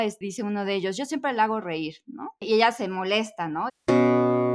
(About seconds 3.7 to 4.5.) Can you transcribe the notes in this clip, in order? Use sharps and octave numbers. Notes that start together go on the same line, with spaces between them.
B2 C#4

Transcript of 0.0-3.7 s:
Es, dice uno de ellos, yo siempre le hago reír, ¿no? Y ella se molesta, ¿no?